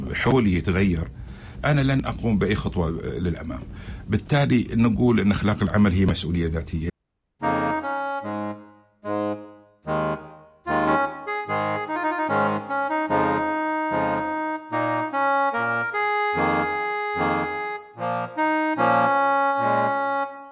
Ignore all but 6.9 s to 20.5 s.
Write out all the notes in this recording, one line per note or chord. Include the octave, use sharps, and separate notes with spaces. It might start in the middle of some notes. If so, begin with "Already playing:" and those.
F2 C#3 A#3 D#4
C#4
G#2 G#3
G#2 G#3
D#2 D#3 G#3
D#2 D#3 G#3 F4
C#4
G#4
G#2 D#3 G#3 G#4
D#4
F4
D#4
F4
D#4
G#2 D#3 G#3 C#4
C#4
D#4
F2 C#3 F3 G#3 D#4
F2 C#3 F3 G#3
A#2 A#3 D#4
C#4
A#2 A#3 A#4
G#4
F2 D#3 A#3
F2 D#3 A#3
A#2 F3 A#3
D#4
A#2 F3 A#3 C#4
A#2 G#3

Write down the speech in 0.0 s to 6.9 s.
حولي يتغير أنا لن أقوم بأي خطوة للأمام. بالتالي نقول إن أخلاق العمل هي مسؤولية ذاتية.